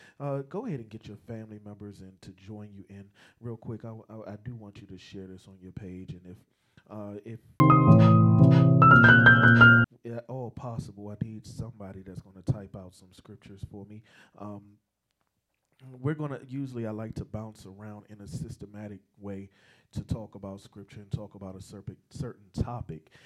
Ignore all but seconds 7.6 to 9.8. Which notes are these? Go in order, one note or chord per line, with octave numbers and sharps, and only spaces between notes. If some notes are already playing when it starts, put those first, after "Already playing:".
Already playing: C3 D#3 C6
D#6
A2 E3
C3 E3
E6
A#2 F6
G6
F#6
G6
A#2 F#6
F6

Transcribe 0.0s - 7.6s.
Uh, go ahead and get your family members in to join you in real quick. I, I, I do want you to share this on your page. And if uh, if